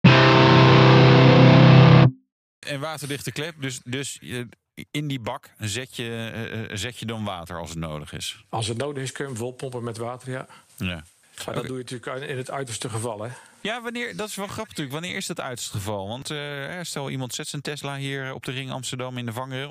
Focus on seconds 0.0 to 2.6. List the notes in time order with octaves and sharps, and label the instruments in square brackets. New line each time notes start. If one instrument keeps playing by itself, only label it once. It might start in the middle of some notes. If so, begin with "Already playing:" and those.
[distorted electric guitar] C3 E3